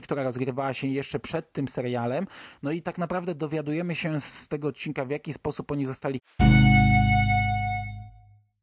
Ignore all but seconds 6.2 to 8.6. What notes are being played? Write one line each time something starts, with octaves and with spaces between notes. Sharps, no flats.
G#1 G#2 C3 F#5